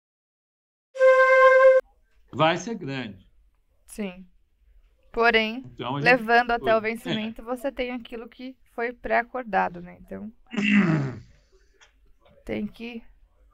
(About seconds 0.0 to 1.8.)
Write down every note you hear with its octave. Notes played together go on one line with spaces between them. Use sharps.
C5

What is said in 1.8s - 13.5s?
Vai ser grande. Sim. Porém, então, levando até o vencimento, é. você tem aquilo que foi pré-acordado, né? Então, tem que